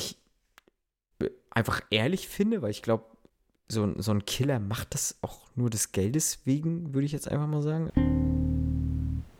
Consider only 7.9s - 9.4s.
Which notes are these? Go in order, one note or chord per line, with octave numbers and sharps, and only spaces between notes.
D#1 D#2 C4 D4